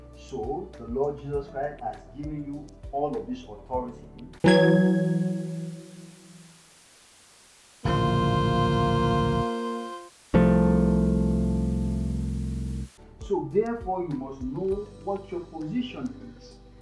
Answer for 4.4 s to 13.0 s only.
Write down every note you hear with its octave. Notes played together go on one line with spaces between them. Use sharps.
E3 F#3 G#6
D1 A#1 C#3 A#3 F4 C5
C2 C3 F3 A3